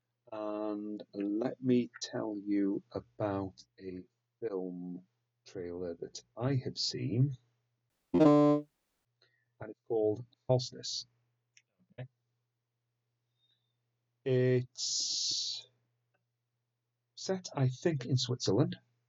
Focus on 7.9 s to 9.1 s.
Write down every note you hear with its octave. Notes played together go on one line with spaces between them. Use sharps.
F2
D#3
D3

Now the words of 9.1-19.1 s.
and it's called Falseness. Okay. It's set, I think, in Switzerland,